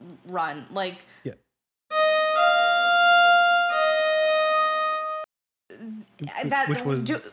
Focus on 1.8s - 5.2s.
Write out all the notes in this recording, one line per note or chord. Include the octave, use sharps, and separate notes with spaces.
D#5
F5
D#5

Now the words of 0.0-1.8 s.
run. Like Yeah.